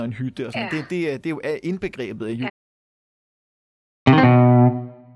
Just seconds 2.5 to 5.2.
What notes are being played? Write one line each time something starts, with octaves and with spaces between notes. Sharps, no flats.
C3
D#3
C4
B2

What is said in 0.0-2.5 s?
og en hytte og sådan Ja. ja. det, det, er, det er jo indbegrebet af jul ja.